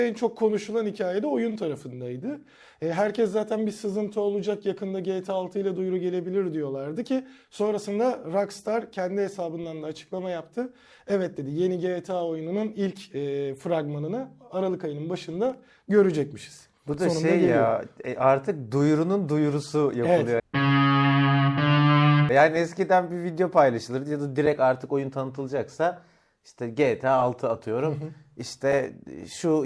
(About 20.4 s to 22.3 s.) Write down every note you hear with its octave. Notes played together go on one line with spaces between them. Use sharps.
C#3
D3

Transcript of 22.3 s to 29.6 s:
Yani eskiden bir video paylaşılırdı ya da direkt artık oyun tanıtılacaksa işte GTA 6 atıyorum. işte şu